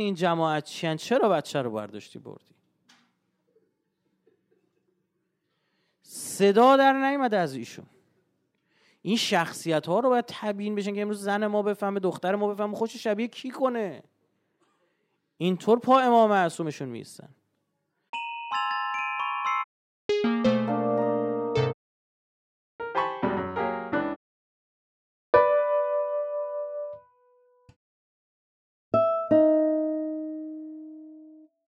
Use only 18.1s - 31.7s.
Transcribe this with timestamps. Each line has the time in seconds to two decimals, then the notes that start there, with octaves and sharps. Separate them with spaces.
18.13 A#5 D#7 E7 F#7
18.51 G#5 C6 E6 G#6 A6 F7
18.71 A6
18.94 D7 D#7
19.19 B5 C#6
19.45 C6 E6 C7 C#7
20.09 G#4
20.24 A#3 G#4 D6
20.44 B2 A3 C5
20.67 A#3 D4
20.97 D#5 A#5
21.55 G#2 C3 A4
22.80 A#4
22.95 G4 C5 G#5 A5 B5 C#6
23.23 E2 B2 G3 G#3
23.37 F#2
23.56 F#3 A#3 G4 G#4 A#4
23.92 C#2 E3 D4 F#6
25.34 B4 D5
28.94 E5
29.31 D#4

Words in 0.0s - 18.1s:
این جماعت چیان چرا بچه رو برداشتی بردی؟ صدا در نیومده از ایشون. این شخصیت ها رو باید تبیین بشن که امروز زن ما بفهمه دختر ما بفهمه خوش شبیه کی کنه؟ اینطور پا امام معصومشون میستن